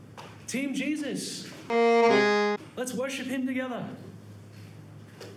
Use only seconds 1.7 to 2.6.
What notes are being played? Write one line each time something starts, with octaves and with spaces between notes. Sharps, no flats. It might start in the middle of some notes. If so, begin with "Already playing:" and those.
Already playing: A#3
A#3
C3 G#3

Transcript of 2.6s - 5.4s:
Let's worship him together.